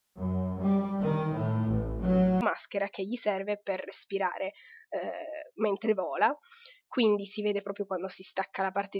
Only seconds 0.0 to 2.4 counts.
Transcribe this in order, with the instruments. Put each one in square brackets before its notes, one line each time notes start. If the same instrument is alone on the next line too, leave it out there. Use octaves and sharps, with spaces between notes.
[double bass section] F#2
G3
D#3
A2
A1
F#3